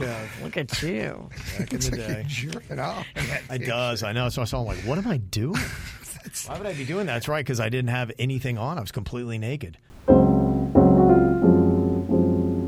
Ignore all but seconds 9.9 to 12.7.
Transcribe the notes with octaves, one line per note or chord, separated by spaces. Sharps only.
C#2 C#3 F#3 C4 C5
C#2 C#3 F#3 C4 F#4
F#4
F4
F#2 F3 G#3 C4
F#2 F3 G#3 C4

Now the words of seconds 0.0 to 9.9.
Kev. Look at you. back in the day. Jerking off. It does. I know. So I saw. I'm like, what am I doing? Why would I be doing that? That's right, because I didn't have anything on. I was completely naked.